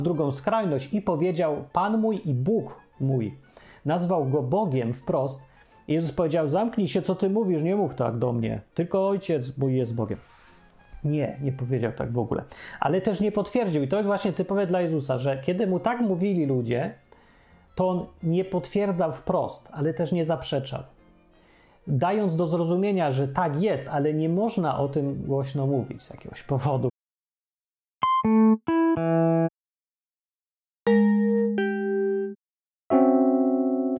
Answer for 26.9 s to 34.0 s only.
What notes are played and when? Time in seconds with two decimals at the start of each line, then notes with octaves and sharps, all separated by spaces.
28.03 C6
28.25 A3
28.68 E4
28.97 E3
30.87 G#3 A#4
31.58 G4
32.90 C4 C#4 F#4 E5